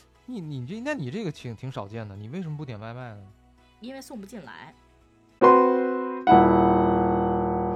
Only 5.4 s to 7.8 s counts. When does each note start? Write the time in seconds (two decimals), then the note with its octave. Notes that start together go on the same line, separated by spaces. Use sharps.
5.41 C4 F#4 B4 C6
6.27 D#1 E4 F#5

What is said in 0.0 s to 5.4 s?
你你这那你这个挺挺少见的，你为什么不点外卖呢？因为送不进来。